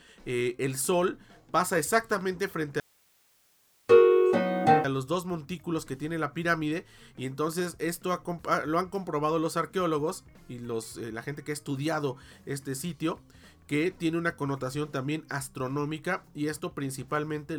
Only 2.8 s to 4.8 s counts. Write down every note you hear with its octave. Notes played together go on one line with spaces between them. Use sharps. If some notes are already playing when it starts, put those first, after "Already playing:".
F#4 G#4 A#4
F#3 B3 D#4
D3 D#3 C4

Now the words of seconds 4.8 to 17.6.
a los dos montículos que tiene la pirámide y entonces esto lo han comprobado los arqueólogos y los, eh, la gente que ha estudiado este sitio que tiene una connotación también astronómica y esto principalmente